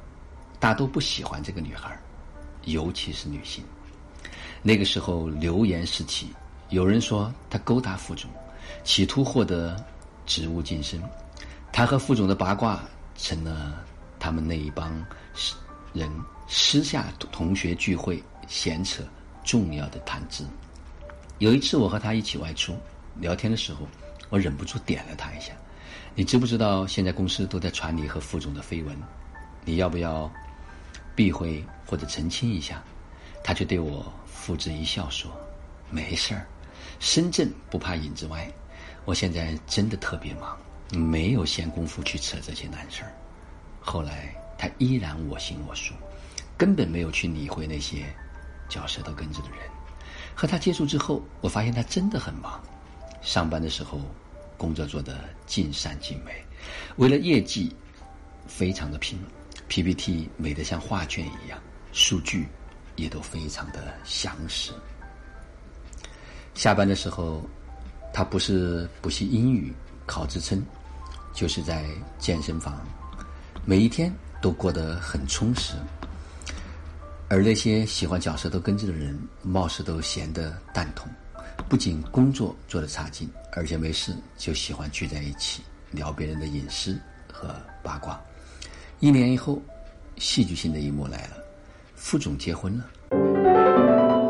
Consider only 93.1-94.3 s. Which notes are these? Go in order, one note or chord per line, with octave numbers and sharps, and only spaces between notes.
F#2 D3 G3 C5
G4
F#4
A4
C5
B2 A3 C4 D5
E5
B5
B5